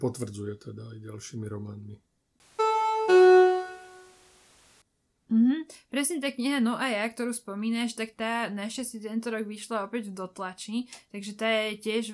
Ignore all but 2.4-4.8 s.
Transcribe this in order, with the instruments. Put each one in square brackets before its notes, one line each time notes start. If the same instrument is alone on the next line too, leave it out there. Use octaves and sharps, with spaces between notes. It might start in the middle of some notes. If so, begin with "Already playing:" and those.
[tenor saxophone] A4
F#4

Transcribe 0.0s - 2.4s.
potvrdzuje teda aj ďalšími románmi.